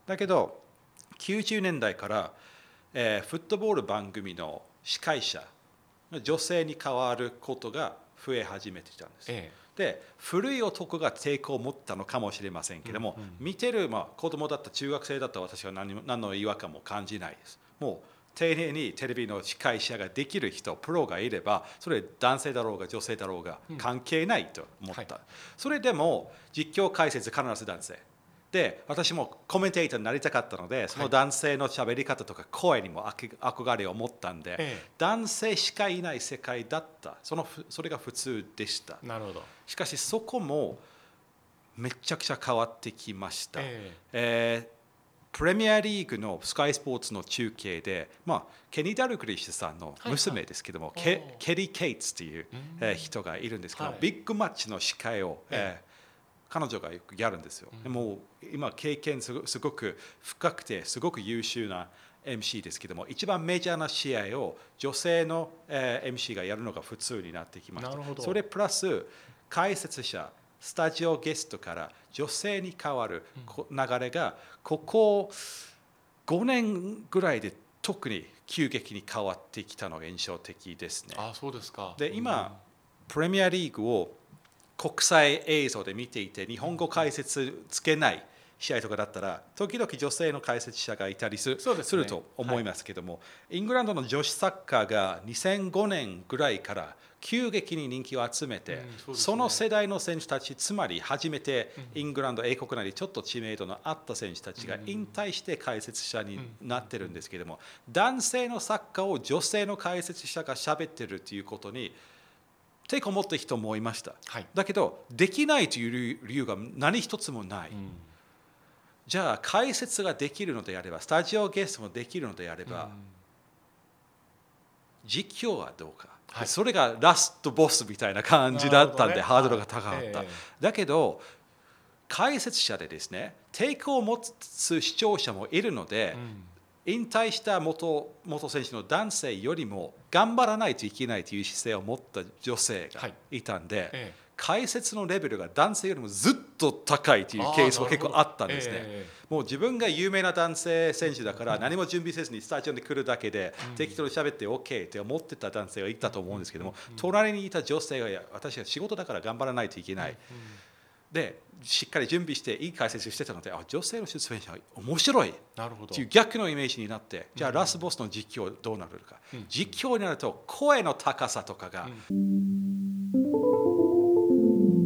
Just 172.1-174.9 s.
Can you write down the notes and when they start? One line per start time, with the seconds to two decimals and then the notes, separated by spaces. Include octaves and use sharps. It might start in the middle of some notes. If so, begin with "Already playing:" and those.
Already playing: G3 D4
173.14 C4
173.25 D4
173.34 A4
173.43 B4
173.53 A4
173.66 F4
173.79 E4
173.91 F4
174.04 F4
174.16 A4
174.30 C4
174.38 A3
174.43 B3
174.56 G3
174.68 F3